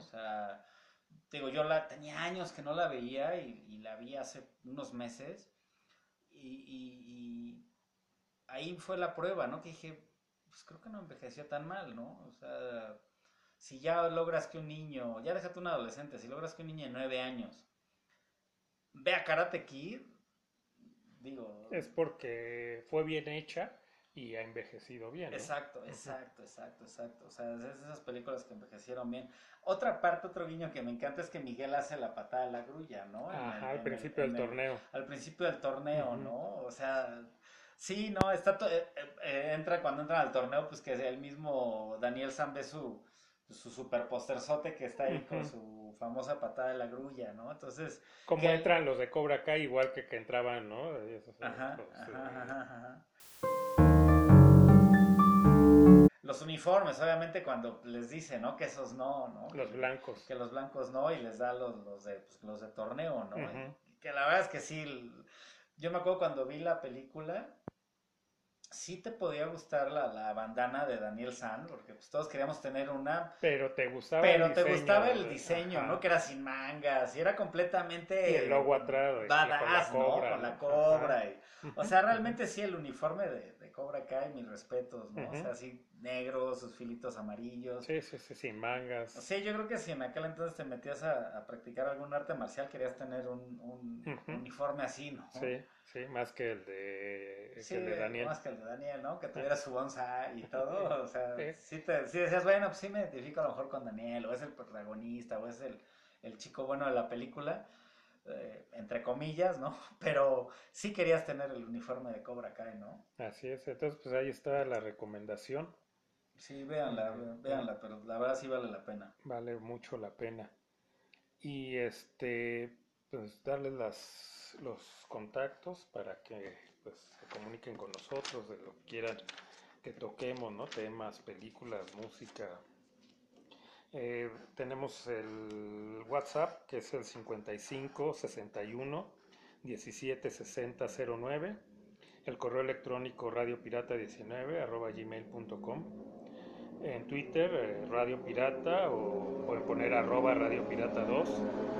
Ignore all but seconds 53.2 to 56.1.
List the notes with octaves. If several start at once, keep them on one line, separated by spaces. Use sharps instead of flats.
C5
D#2
D5
F#1
G3
A6
D6
D2
F#3